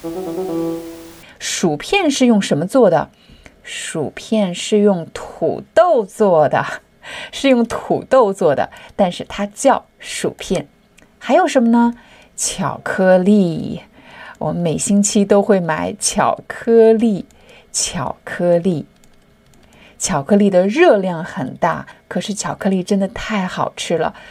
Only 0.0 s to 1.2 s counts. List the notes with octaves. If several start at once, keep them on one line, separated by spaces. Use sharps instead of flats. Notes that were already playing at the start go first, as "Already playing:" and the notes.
E3
F#3
E3
F#3
E3